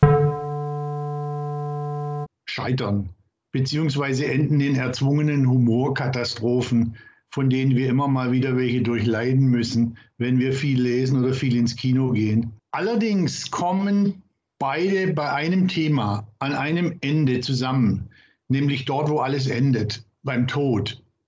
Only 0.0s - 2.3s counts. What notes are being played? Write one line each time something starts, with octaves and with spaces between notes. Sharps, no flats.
D3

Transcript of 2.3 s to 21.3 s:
scheitern beziehungsweise enden in erzwungenen Humorkatastrophen, von denen wir immer mal wieder welche durchleiden müssen, wenn wir viel lesen oder viel ins Kino gehen. Allerdings kommen beide bei einem Thema an einem Ende zusammen, nämlich dort, wo alles endet, beim Tod.